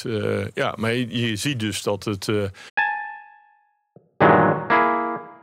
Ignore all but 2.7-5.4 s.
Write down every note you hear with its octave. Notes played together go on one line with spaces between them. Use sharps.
G#5 A5
E2 G2 A#2 D#3 F#3 G#3
A#3 E4 G#4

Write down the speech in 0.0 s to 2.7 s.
Eh, ja, maar je, je ziet dus dat het eh,